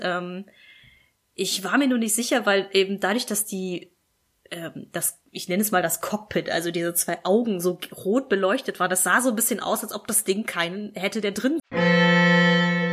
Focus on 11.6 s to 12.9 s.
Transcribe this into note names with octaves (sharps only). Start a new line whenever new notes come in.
F3 A4 B4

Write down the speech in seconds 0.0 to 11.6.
Ähm, ich war mir nur nicht sicher, weil eben dadurch, dass die ähm, das, ich nenne es mal das Cockpit, also diese zwei Augen so rot beleuchtet war, das sah so ein bisschen aus, als ob das Ding keinen hätte, der drin